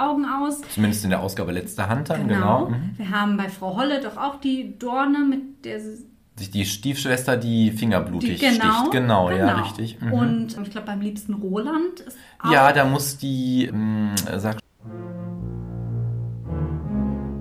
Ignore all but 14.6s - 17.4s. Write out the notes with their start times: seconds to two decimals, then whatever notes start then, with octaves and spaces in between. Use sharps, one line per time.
14.83 A2 F3
15.37 A#1
16.45 D#2 D3 E3
16.85 C#2 C3 G#3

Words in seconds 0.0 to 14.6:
Augen aus. Zumindest in der Ausgabe letzter Hand dann, genau. genau. Mhm. Wir haben bei Frau Holle doch auch die Dorne, mit der sie die Stiefschwester die Finger blutig die, genau, sticht. Genau, genau, ja, richtig. Mhm. Und ich glaube, beim liebsten Roland ist auch Ja, da muss die, mh, hm, sag